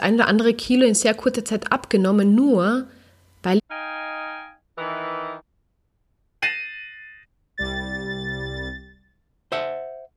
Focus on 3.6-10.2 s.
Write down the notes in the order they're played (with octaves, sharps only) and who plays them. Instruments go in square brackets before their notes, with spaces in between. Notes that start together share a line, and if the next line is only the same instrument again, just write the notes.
[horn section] D#4 D#5 F5 G5 G#5
D#3 E3
[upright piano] A6 A#6 C7 D#7 E7 F#7
[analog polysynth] C2 G3 A6
[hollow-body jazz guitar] C5 E5 F#5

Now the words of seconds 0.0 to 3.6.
ein oder andere Kilo in sehr kurzer Zeit abgenommen, nur weil